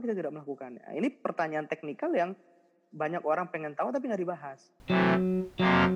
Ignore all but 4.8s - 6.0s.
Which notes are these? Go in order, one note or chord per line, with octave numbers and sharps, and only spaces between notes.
C3 E3 F#3 A3
F2 C3 F3 F#3 A#3